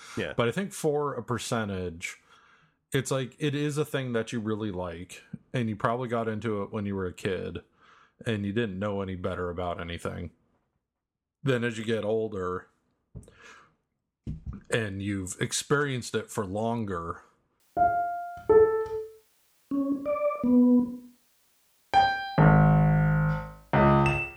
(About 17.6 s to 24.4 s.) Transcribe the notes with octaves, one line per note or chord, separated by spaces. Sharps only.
F5
A4
C#4
D5
B3
G5
G#1
C#2
E7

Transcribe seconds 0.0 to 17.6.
yeah, But I think for a percentage, it's like it is a thing that you really like, and you probably got into it when you were a kid, and you didn't know any better about anything. Then as you get older, and you've experienced it for longer,